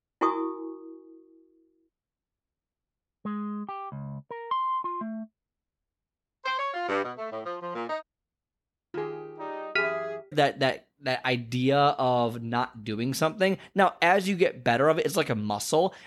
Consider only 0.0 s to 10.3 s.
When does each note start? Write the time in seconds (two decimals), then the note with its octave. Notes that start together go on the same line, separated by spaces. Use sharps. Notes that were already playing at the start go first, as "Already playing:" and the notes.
0.21 E4 F#4 A#4 G#5 C#6 D#6
3.25 G#3
3.69 G4
3.92 C#2
4.31 A#4
4.51 C6
4.84 F4
5.01 A3
6.45 C5
6.59 C#5
6.74 F4
6.89 G2
7.03 B2
7.18 A3
7.32 A2
7.46 F3
7.62 F3
7.75 A#2
7.89 D#4
8.94 D#3 F4 G4 G#4
9.37 G3 D#4
9.75 F#2 E3 G4 G#4 E5 F6 B6 D#7